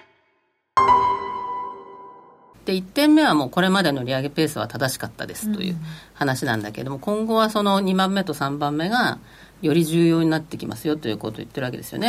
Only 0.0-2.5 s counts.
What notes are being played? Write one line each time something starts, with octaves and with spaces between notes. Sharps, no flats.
C6
B5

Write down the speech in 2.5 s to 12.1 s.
で1点目はもうこれまでの利上げペースは正しかったですという 話なんだけども、今後はその2番目と3番目が より重要になってきますよということを言ってるわけですよね。